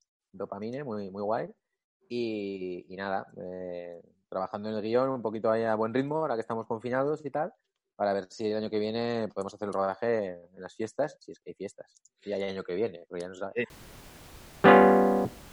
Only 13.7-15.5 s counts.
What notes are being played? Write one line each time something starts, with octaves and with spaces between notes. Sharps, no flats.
G3 B3 C#4 F4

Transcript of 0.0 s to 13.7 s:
Dopamine, muy, muy guay. Y, nada, eh, trabajando en el guion, un poquito ahí a buen ritmo, ahora que estamos confinados y tal para ver si el año que viene podemos hacer el rodaje en las fiestas, si es que hay fiestas. Si hay año que viene, pero ya no sabe.